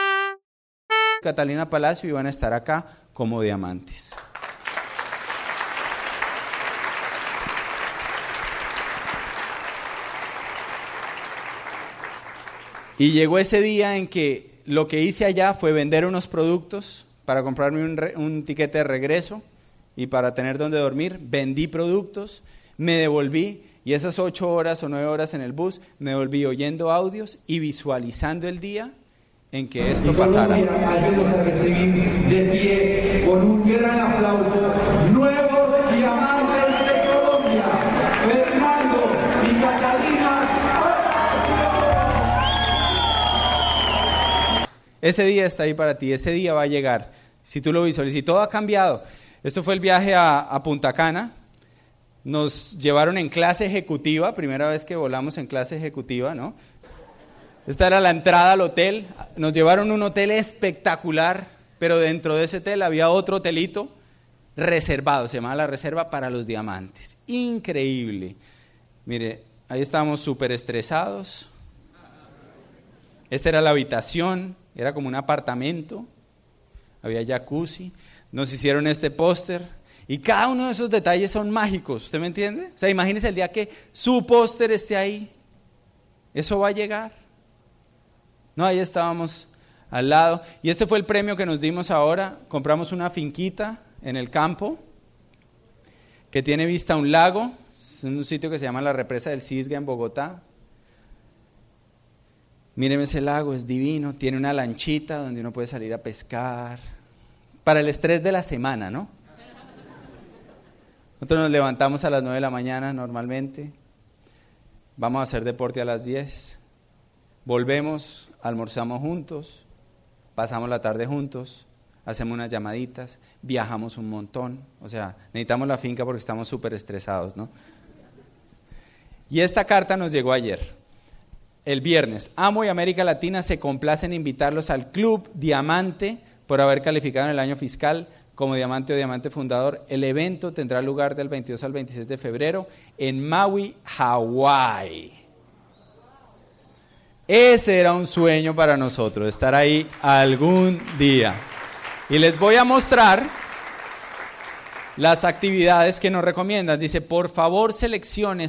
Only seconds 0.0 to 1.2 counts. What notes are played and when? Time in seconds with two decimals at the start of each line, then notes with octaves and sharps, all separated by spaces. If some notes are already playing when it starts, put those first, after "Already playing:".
Already playing: G4
0.90 A4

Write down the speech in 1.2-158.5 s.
Catalina Palacio iban a estar acá como diamantes. Y llegó ese día en que lo que hice allá fue vender unos productos para comprarme un, un tiquete de regreso y para tener donde dormir. Vendí productos, me devolví y esas ocho horas o nueve horas en el bus me volví oyendo audios y visualizando el día en que esto pasara. a recibir de pie con un gran aplauso nuevos diamantes de Colombia, Fernando y Catalina. Ese día está ahí para ti, ese día va a llegar. Si tú lo visualizas, y todo ha cambiado. Esto fue el viaje a, Punta Cana. Nos llevaron en clase ejecutiva, primera vez que volamos en clase ejecutiva, ¿no? Esta era la entrada al hotel. Nos llevaron a un hotel espectacular, pero dentro de ese hotel había otro hotelito reservado, se llamaba la reserva para los diamantes. Increíble. Mire, ahí estábamos súper estresados. Esta era la habitación, era como un apartamento, había jacuzzi. Nos hicieron este póster y cada uno de esos detalles son mágicos, ¿usted me entiende? O sea, imagínese el día que su póster esté ahí. Eso va a llegar. No, ahí estábamos al lado. Y este fue el premio que nos dimos ahora. Compramos una finquita en el campo que tiene vista a un lago. Es un sitio que se llama la represa del Cisga en Bogotá. Míreme ese lago, es divino. Tiene una lanchita donde uno puede salir a pescar. Para el estrés de la semana, ¿no? Nosotros nos levantamos a las 9 de la mañana normalmente. Vamos a hacer deporte a las 10. Volvemos, almorzamos juntos, pasamos la tarde juntos, hacemos unas llamaditas, viajamos un montón. O sea, necesitamos la finca porque estamos súper estresados, ¿no? Y esta carta nos llegó ayer, el viernes. Amo y América Latina se complacen en invitarlos al Club Diamante por haber calificado en el año fiscal como diamante o diamante fundador. El evento tendrá lugar del 22 al 26 de febrero en Maui, Hawái. Ese era un sueño para nosotros, estar ahí algún día. Y les voy a mostrar las actividades que nos recomiendan. Dice, por favor seleccione